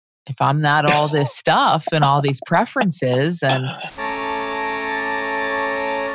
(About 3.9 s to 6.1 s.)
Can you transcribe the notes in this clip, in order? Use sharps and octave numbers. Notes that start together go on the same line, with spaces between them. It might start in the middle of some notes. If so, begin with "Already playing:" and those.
A3 C#4 C#5 A5 A#5 D6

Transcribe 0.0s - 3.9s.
if i'm not all this stuff and all these preferences and